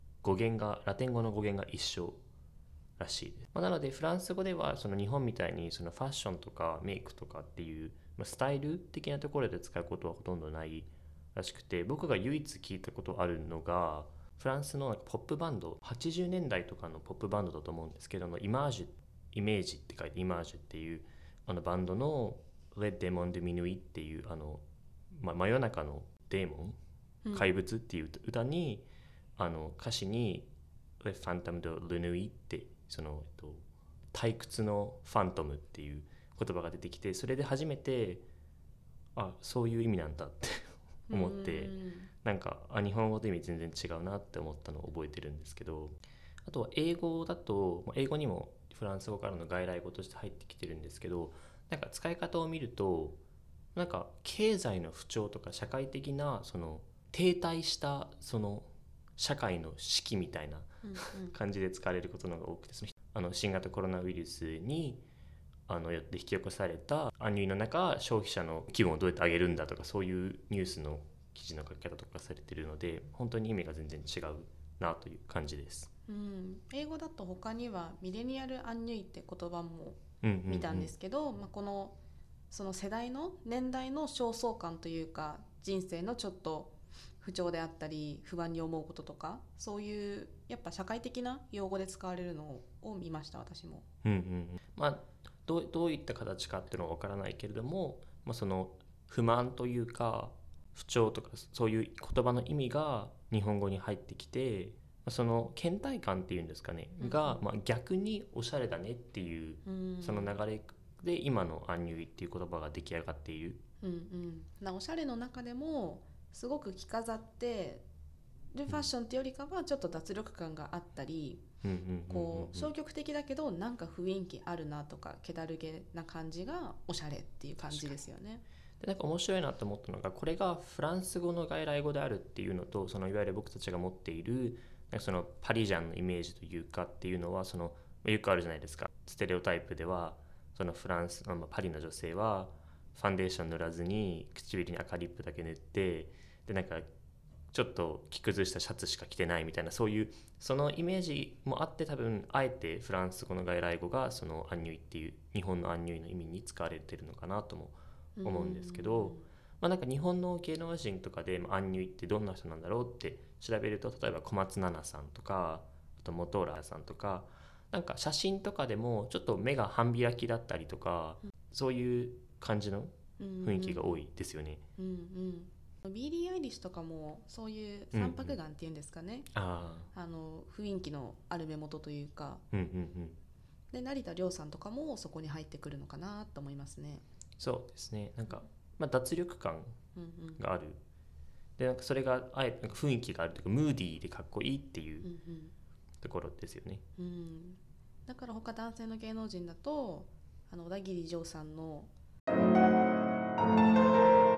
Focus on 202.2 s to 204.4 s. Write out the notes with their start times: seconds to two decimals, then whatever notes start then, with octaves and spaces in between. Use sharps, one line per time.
202.27 A2 F#3 C4 D#4 D#5
202.55 F#5
203.38 A2 F3 A3 A#5
203.57 A5
203.76 C5
203.94 A#4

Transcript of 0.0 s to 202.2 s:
語源がラテン語の語源が一緒らしいです、まあ、なのでフランス語ではその日本みたいにそのファッションとかメイクとかっていう、まあ、スタイル的なところで使うことはほとんどないらしくて僕が唯一聞いたことあるのが フランスのポップバンド80年代とかのポップバンドだと思うんですけどもイマージュ イメージって書いてイマージュっていうあのバンドの「レッデモン・デ・ミヌイ」っていうあの、まあ、真夜中のデーモン怪物っていう歌に、あの歌詞に「レ・ファンタム・ド・ルヌイ」ってその、えっと、退屈のファントムっていう言葉が出てきてそれで初めてあそういう意味なんだって思ってうん。なんかあ日本語と意味全然違うなって思ったのを覚えてるんですけどあとは英語だとまあ英語にもフランス語からの外来語として入ってきてるんですけどなんか使い方を見るとなんか経済の不調とか社会的なその停滞したその社会の士気みたいな感じで使われることの方が多くてそのあの新型コロナウイルスにあのよって引き起こされたアンニュイの中消費者の気分をどうやって上げるんだとかそういうニュースの記事の書き方とかされてるので本当に意味が全然違うなという感じです。うん英語だと他にはミレニアルアンニュイって言葉も見たんですけど、まあ、このその世代の年代の焦燥感というか人生のちょっと不調であったり不安に思うこととかそういうやっぱ社会的な用語で使われるのを見ました私も。うんうんうんまあどうどういった形かっていうのは分からないけれども、まあ、その不満というか不調とかそういう言葉の意味が日本語に入ってきてまあその倦怠感っていうんですかねが、まあ、逆におしゃれだねっていううん。その流れで今の「アンニュイ」っていう言葉が出来上がっている。うんうん、なおしゃれの中でもすごく着飾ってるファッションってよりかはちょっと脱力感があったりこう消極的だけどなんか雰囲気あるなとか気だるげな感じがおしゃれっていう感じですよね。でなんか面白いなと思ったのがこれがフランス語の外来語であるっていうのとそのいわゆる僕たちが持っているなんかそのパリジャンのイメージというかっていうのはそのよくあるじゃないですか。ステレオタイプではそのフランス、まあ、パリの女性はファンデーション塗らずに唇に赤リップだけ塗ってでなんかちょっと着崩したシャツしか着てないみたいなそういうそのイメージもあって多分あえてフランス語の外来語がそのアンニュイっていう日本のアンニュイの意味に使われてるのかなとも思うんですけど、まあ、なんか日本の芸能人とかで、まあ、アンニュイってどんな人なんだろうって調べると例えば小松菜奈さんとかあと本浦さんとかなんか写真とかでもちょっと目が半開きだったりとか、そういう感じの雰囲気が多いですよね。うんうん、ビリー・アイリッシュとかもそういう三白眼っていうんですかね、ああ。の雰囲気のある目元というか。あうんうんうん。で成田凌さんとかもそこに入ってくるのかなと思いますね。そうですね。なんか、まあ、脱力感うんうん。があるでなんかそれがあえてなんか雰囲気があるというかムーディーでかっこいいっていううんところですよね。うんうん、だから他男性の芸能人だとあの小田切丈さんの